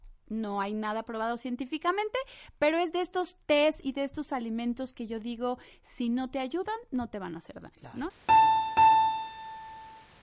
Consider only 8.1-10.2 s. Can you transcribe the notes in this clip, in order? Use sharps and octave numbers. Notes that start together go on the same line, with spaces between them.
A5
A5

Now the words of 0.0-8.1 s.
No hay nada probado científicamente, pero es de estos tés y de estos alimentos que yo digo, si no te ayudan, no te van a hacer daño, ¿no?